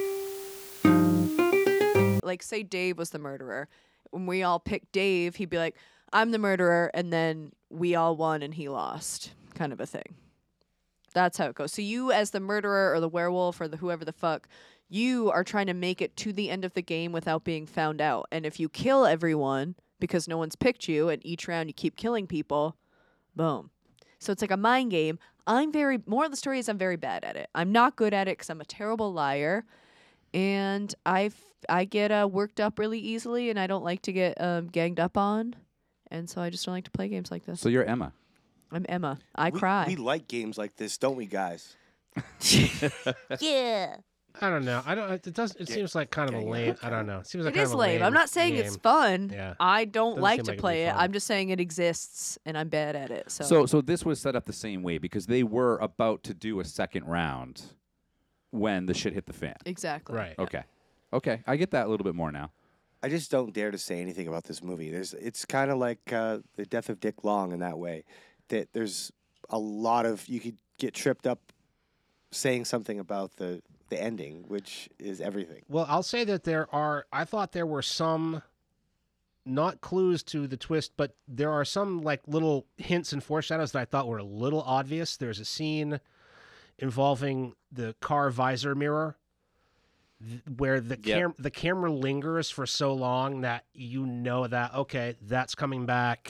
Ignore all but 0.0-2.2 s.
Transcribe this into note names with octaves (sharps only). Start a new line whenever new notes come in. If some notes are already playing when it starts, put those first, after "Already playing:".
Already playing: G4
G2 F3 D#4
F4
G4
G4
G#4
G#2 G3 G4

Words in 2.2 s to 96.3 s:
like say dave was the murderer when we all pick dave he'd be like i'm the murderer and then we all won and he lost kind of a thing. That's how it goes. So you as the murderer or the werewolf or the whoever the fuck you are trying to make it to the end of the game without being found out. And if you kill everyone because no one's picked you and each round you keep killing people Boom. So it's like a mind game. I'm very, more of the story is I'm very bad at it. I'm not good at it because I'm a terrible liar. And I I get uh, worked up really easily and I don't like to get um, ganged up on. And so I just don't like to play games like this. So you're Emma. I'm Emma. I We, cry. we like games like this, don't we, guys? yeah. I don't know. I don't. It does. It seems like kind of a lame. I don't know. It seems like It kind is of a lame. I'm not saying it's fun. Yeah. I don't Doesn't like to like play it. I'm just saying it exists and I'm bad at it. So, So so this was set up the same way because they were about to do a second round when the shit hit the fan. exactly. Right. Okay. Okay, I get that a little bit more now. I just don't dare to say anything about this movie. There's, it's kind of like uh, the death of Dick Long in that way. That there's a lot of you could get tripped up saying something about the the ending, which is everything. Well, I'll say that there are. I thought there were some, not clues to the twist, but there are some like little hints and foreshadows that I thought were a little obvious. There's a scene involving the car visor mirror where the Yep. cam- the camera lingers for so long that you know that okay that's coming back